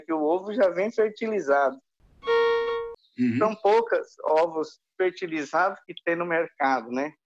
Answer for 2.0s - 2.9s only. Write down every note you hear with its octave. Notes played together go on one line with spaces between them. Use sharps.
A#4 C#6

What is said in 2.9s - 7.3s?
Uhum. São poucas ovos fertilizados que tem no mercado, né?